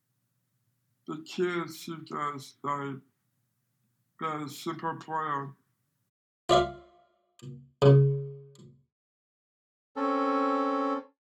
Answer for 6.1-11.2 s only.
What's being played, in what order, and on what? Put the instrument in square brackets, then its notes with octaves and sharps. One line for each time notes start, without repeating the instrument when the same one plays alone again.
[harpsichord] F4 D5 E5 F5
C#3
[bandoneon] C4 C#4 A4